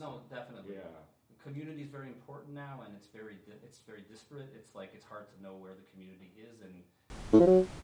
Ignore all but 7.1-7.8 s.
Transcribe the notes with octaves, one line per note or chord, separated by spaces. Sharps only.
A2
F3
F#3